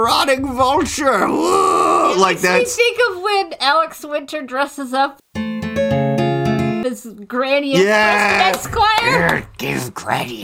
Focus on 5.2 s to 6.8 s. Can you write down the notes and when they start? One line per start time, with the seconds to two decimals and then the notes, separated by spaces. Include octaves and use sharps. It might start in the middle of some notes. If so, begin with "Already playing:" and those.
5.35 A3 C5
5.62 A3
5.76 C#5
5.91 C#3
6.18 C#3 F4
6.45 A3
6.59 F4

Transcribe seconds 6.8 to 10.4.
as Granny and Yeah. Esquire. Here, Give Granny